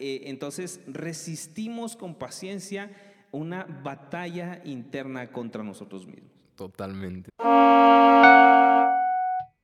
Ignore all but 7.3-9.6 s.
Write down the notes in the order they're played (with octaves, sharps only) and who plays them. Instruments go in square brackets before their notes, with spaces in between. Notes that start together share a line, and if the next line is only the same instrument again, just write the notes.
[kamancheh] A#3 C#4
[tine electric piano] F#5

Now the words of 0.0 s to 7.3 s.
Eh, entonces, resistimos con paciencia una batalla interna contra nosotros mismos. Totalmente.